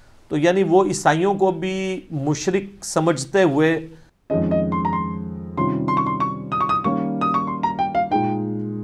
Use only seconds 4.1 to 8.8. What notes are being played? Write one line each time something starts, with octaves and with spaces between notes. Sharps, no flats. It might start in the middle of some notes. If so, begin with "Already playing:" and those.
F2 D#3 G#3 C#4 D#5
D#5
C6
A#5
C6
C3 D#3 G3 C#4 F4 C6
C6
C#6
C6
C#6
D#6
C#6
D#6
D#3 G3 A#3 C#4 C#6
D#6
C#6
C6
A#5
G5
F5
A#2 G#3 D#4 G5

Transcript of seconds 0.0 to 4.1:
تو یعنی وہ عیسائیوں کو بھی مشرق سمجھتے ہوئے